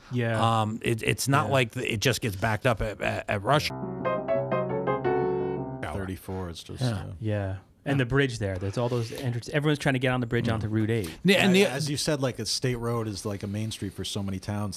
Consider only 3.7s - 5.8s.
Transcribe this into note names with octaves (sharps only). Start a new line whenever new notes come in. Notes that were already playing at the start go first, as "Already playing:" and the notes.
Already playing: C2
F#3
C2
C5 D#5
C3
C#5 E5
C2
F#3 C5 D#5
C#2 A4 C#5
C3 G#4 C5
C#2 F#4 A4
F#3
C#2
C3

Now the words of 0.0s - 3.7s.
Yeah. Um, it, it's not like the, it just gets backed up at, at, at rush